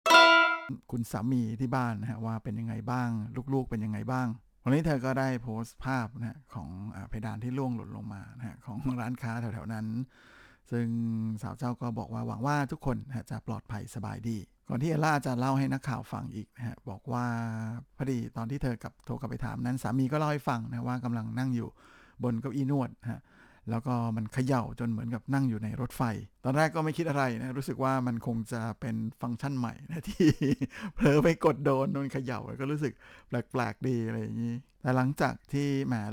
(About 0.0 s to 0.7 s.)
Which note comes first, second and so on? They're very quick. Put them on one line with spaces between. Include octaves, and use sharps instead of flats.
E5 E4 F5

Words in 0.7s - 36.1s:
คุณสามีที่บ้านนะฮะว่าเป็นยังไงบ้างลูกๆเป็นยังไงบ้างวันนี้เธอก็ได้โพสต์ภาพนะของอเพดานที่ล่วงหล่นลงมานะของร้านค้าแถวๆนั้นซึ่งสาวเจ้าก็บอกว่าหวังว่าทุกคนนะจะปลอดภัยสบายดีก่อนที่เอล่าจะเล่าให้นักข่าวฟังอีกนะฮะบอกว่าพอดีตอนที่เธอกับโทรกลับไปถามนั้นสามีก็เล่าให้ฟังนะว่ากำลังนั่งอยู่บนเก้าอี้นวดนะแล้วก็มันเขย่าจนเหมือนกับนั่งอยู่ในรถไฟตอนแรกก็ไม่คิดอะไรนะ รู้สึกว่ามันคงจะเป็นฟังก์ชันใหม่นะที่เผลอไปกดโดนมันเขย่าก็รู้สึกแปลกๆดีอะไรอย่างนี้ แต่หลังจากที่แหม